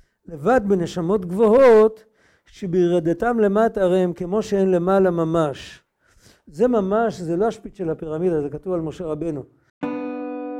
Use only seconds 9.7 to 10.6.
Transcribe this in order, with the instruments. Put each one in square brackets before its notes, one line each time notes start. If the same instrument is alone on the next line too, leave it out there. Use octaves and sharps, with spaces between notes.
[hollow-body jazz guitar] B3 D4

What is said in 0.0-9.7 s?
לבד בנשמות גבוהות, שבירדתם למטה הרי הם כמו שהן למעלה ממש. זה ממש, זה לא השפיץ של הפירמידה, זה כתוב על משה רבנו.